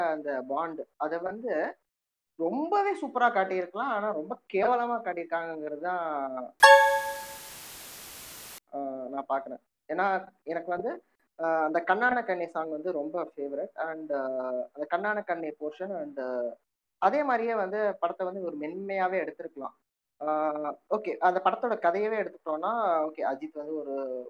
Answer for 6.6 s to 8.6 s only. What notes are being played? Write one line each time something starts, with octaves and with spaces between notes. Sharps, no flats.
C#5 A5 G#6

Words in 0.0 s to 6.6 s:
அந்த பாண்டு அதை வந்து ரொம்பவே சூப்பரா காட்டியிருக்கலாம். ஆனா ரொம்ப கேவலமா காட்டியிருக்காங்கிறது தான்